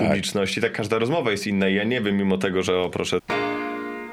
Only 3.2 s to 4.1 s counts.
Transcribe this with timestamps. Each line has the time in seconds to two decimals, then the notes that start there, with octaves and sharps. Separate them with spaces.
3.30 G#3 A#3 D4 F4 F5